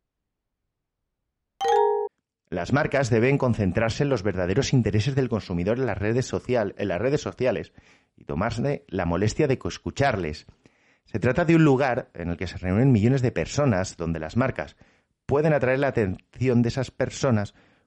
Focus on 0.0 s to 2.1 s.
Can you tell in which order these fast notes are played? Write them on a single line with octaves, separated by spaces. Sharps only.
G5 A#4 G#5 G#4 A#5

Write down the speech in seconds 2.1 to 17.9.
Las marcas deben concentrarse en los verdaderos intereses del consumidor en las redes, en las redes sociales y tomarse la molestia de escucharles. Se trata de un lugar en el que se reúnen millones de personas donde las marcas pueden atraer la atención de esas personas